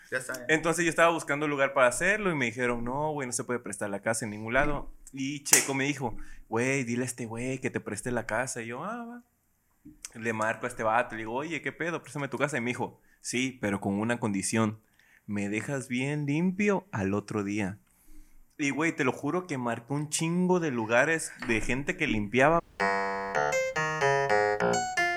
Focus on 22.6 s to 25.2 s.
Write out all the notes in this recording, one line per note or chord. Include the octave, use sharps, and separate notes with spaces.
G2
D2
C5
D#3
C#3
G#2
A#1
F#5
F4